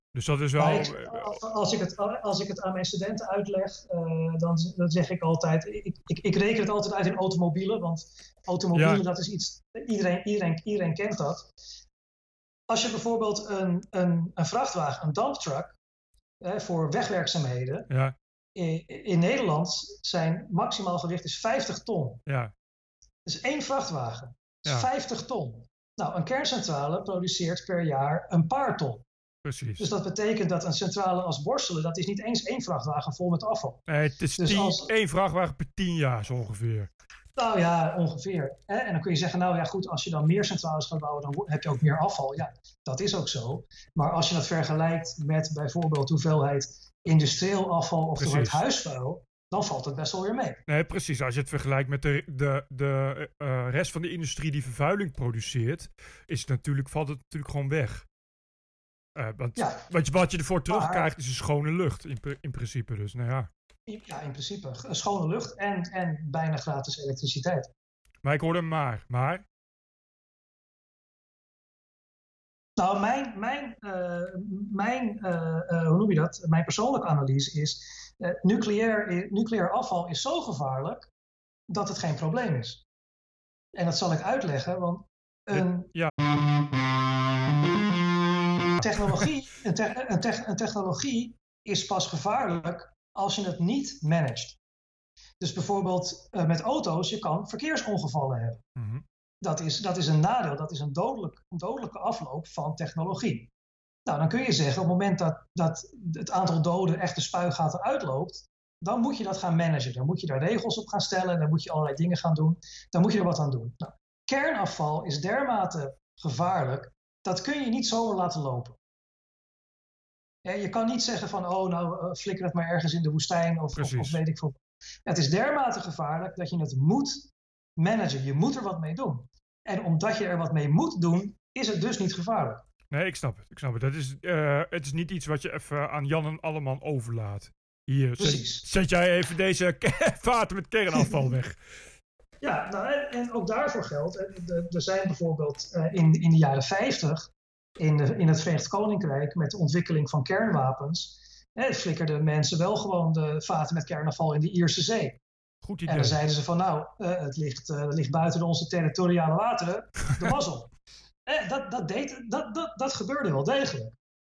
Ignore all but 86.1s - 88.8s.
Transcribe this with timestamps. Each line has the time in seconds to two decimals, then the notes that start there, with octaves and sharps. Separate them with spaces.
86.19 D3
86.37 D3
86.73 C3
87.48 D3
87.63 F3
87.76 G#3
87.91 F3
88.59 F3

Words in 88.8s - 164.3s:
technologie, een, te- een, te- een technologie is pas gevaarlijk als je het niet managt. Dus bijvoorbeeld eh, met auto's, je kan verkeersongevallen hebben. Mhm. Dat is, dat is een nadeel, dat is een, dodelijk, een dodelijke afloop van technologie. Nou, dan kun je zeggen, op het moment dat, dat het aantal doden echt de spuigaten uitloopt, dan moet je dat gaan managen. Dan moet je daar regels op gaan stellen, dan moet je allerlei dingen gaan doen. Dan moet je er wat aan doen. Nou, kernafval is dermate gevaarlijk, dat kun je niet zomaar laten lopen. Ja, je kan niet zeggen van, oh nou, eh, flikker het maar ergens in de woestijn of, of, of weet ik veel. Het is dermate gevaarlijk dat je het moet managen. Je moet er wat mee doen. En omdat je er wat mee moet doen, is het dus niet gevaarlijk. Nee, ik snap het. Ik snap het. Dat is, eh, het is niet iets wat je even aan Jan en Alleman overlaat. Hier, zet, Precies. zet jij even deze vaten met kernafval weg. Ja, nou, en, en ook daarvoor geldt. eh, Er zijn bijvoorbeeld eh, in, in de jaren 50 in, de, in het Verenigd Koninkrijk met de ontwikkeling van kernwapens. Eh, flikkerden mensen wel gewoon de vaten met kernafval in de Ierse Zee. Goed En dan zeiden ze van nou, eh, het, ligt, eh, het ligt buiten onze territoriale wateren, de mazzel. Eh, dat, dat, deed, dat, dat, dat gebeurde wel degelijk.